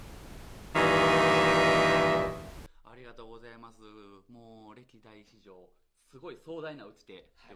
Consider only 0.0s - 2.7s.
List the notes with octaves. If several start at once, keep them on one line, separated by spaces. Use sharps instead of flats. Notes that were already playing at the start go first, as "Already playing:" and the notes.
G2 A#2 D#3 E3 D#5 E5